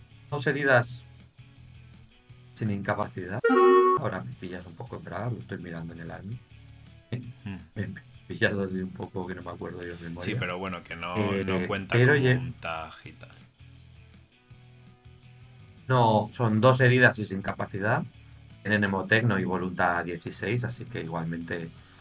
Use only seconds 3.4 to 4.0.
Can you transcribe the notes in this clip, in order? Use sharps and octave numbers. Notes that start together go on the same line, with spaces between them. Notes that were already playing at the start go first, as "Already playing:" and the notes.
A#4
C4
F#4